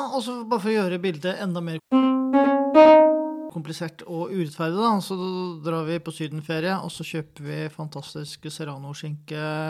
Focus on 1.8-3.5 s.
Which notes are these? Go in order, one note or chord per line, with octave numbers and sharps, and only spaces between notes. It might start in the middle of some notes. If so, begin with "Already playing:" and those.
C4
C#4
D#4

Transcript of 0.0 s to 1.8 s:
og så bare for å gjøre bildet enda mer